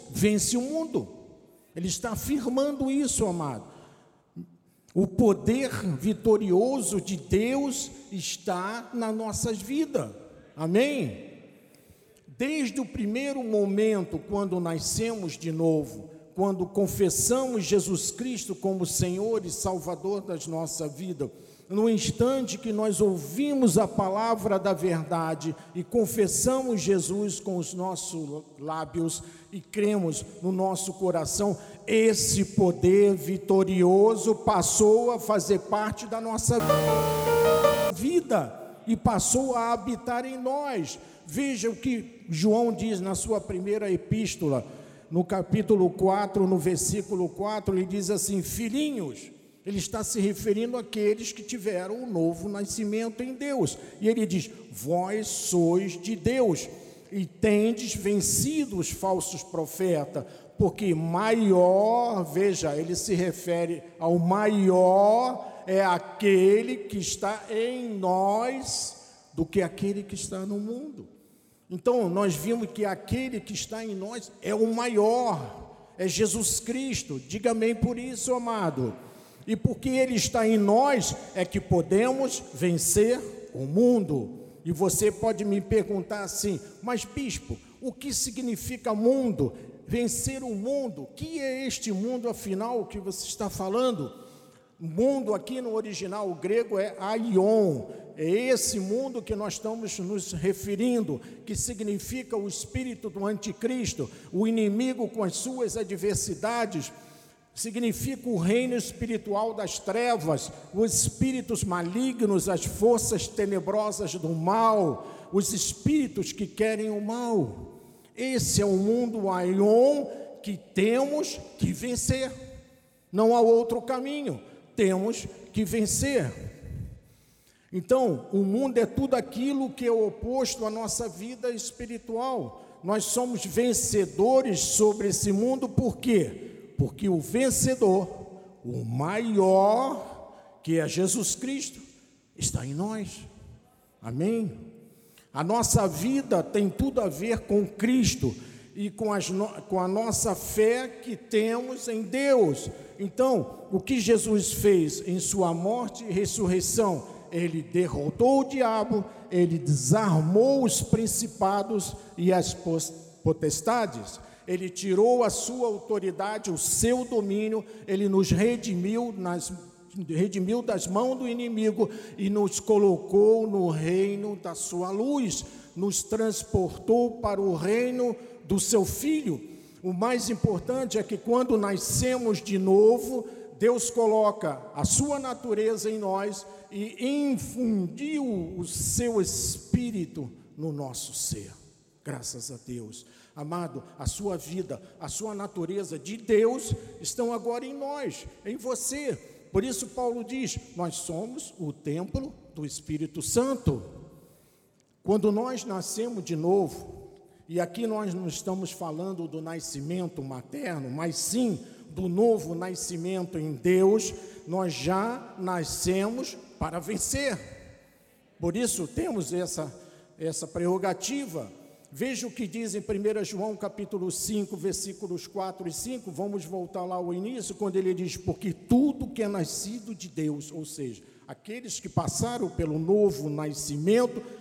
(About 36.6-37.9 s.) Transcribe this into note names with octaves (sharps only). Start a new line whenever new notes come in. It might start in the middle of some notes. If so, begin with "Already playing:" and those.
Already playing: D#2 D#3 D#5
D5
A4
A#4
D#5
D5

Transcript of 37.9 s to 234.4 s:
vida e passou a habitar em nós. Veja o que João diz na sua primeira epístola, no capítulo 4, no versículo 4, ele diz assim: Filhinhos, Ele está se referindo àqueles que tiveram o novo nascimento em Deus. E ele diz: Vós sois de Deus e tendes vencido os falsos profetas, porque maior, veja, ele se refere ao maior é aquele que está em nós do que aquele que está no mundo. Então, nós vimos que aquele que está em nós é o maior, é Jesus Cristo. Diga amém por isso, amado. E porque ele está em nós é que podemos vencer o mundo. E você pode me perguntar assim: "Mas bispo, o que significa mundo? Vencer o mundo? Que é este mundo afinal que você está falando?" Mundo aqui no original grego é aion, é esse mundo que nós estamos nos referindo, que significa o espírito do anticristo, o inimigo com as suas adversidades, significa o reino espiritual das trevas, os espíritos malignos, as forças tenebrosas do mal, os espíritos que querem o mal. Esse é o mundo aion que temos que vencer. Não há outro caminho temos que vencer. Então, o mundo é tudo aquilo que é oposto à nossa vida espiritual. Nós somos vencedores sobre esse mundo, por quê? Porque o vencedor, o maior, que é Jesus Cristo, está em nós. Amém? A nossa vida tem tudo a ver com Cristo e com, as, com a nossa fé que temos em Deus. Então, o que Jesus fez em sua morte e ressurreição? Ele derrotou o diabo, ele desarmou os principados e as potestades, ele tirou a sua autoridade, o seu domínio, ele nos redimiu nas redimiu das mãos do inimigo e nos colocou no reino da sua luz, nos transportou para o reino do seu filho. O mais importante é que quando nascemos de novo, Deus coloca a sua natureza em nós e infundiu o seu espírito no nosso ser. Graças a Deus. Amado, a sua vida, a sua natureza de Deus estão agora em nós, em você. Por isso, Paulo diz: nós somos o templo do Espírito Santo. Quando nós nascemos de novo, e aqui nós não estamos falando do nascimento materno, mas sim do novo nascimento em Deus, nós já nascemos para vencer. Por isso temos essa, essa prerrogativa. Veja o que diz em 1 João capítulo 5, versículos 4 e 5. Vamos voltar lá ao início, quando ele diz: Porque tudo que é nascido de Deus, ou seja, aqueles que passaram pelo novo nascimento,